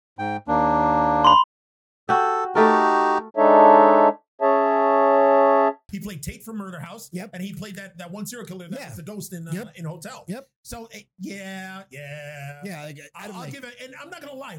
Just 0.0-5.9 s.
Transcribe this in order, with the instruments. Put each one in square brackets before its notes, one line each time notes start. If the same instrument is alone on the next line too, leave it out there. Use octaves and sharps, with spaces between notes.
[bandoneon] G#2 G5
D#2 A#3 D4
[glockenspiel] B5 C6
[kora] F#4 G4 [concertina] A4
[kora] A3 A4 A#4 [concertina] D#4 F#4 G4
[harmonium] G#3 D4 D#4 A4 C#5 E5
C#4 G#4 C#5 E5 A5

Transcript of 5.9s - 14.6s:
he played Tate from Murder House. Yep. and he played that that one serial killer that Yeah. was the ghost in uh, Yep. in Hotel. Yep. So eh, yeah, yeah, Yeah, like, I I'll, I'll give it. And I'm not gonna lie.